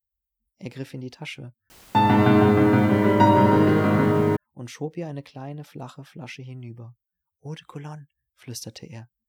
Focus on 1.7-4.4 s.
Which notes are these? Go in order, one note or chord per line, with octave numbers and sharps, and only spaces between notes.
G#2 A5
G#2
G#2
G#2
G#2
G#2
G3
G3
G#2 A#5
G#2
D#3
D#3
G#2
G#2